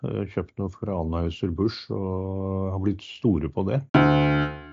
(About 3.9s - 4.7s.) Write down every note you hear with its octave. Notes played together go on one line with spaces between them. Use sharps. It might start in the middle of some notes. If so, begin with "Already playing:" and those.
D2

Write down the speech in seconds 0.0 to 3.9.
Eh, kjøpt noe fra Anheuser Busch og har blitt store på det.